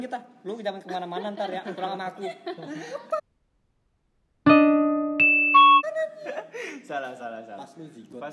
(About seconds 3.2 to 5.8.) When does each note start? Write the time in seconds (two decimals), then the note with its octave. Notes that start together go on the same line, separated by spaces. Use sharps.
4.46 D4 D#5
5.20 E7
5.54 C#6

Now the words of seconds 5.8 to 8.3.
salah salah salah. Pas lu. Pas